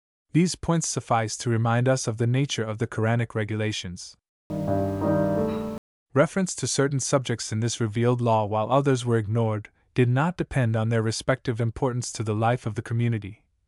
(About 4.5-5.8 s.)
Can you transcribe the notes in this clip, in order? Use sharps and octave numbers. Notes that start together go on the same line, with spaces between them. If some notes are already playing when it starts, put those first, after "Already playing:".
Already playing: G2 D#3 G3
G2
D#3 G3
A3